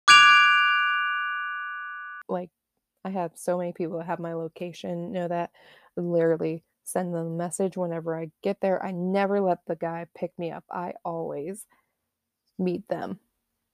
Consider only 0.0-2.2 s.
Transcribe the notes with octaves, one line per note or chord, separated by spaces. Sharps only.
D6 F#6 G#6 D7 F7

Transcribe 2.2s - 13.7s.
like I have so many people that have my location know that literally send them a message whenever I get there. I never let the guy pick me up. I always meet them.